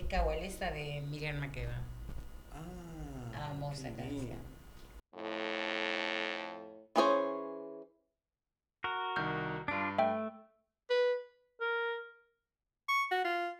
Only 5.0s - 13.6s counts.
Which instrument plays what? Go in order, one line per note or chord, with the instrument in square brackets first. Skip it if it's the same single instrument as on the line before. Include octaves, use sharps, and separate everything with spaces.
[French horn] F2 [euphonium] A2
[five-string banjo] E3 C#4 G#4 C5 C#5
[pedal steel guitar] F#4 A#4
[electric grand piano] C2 D#3 [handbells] F6 G6
[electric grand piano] G2 D7 [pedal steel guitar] D4 F4
[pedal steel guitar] A3 [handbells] E5 G5
[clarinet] B4
[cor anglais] A#4
[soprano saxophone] C#6
F#4
F4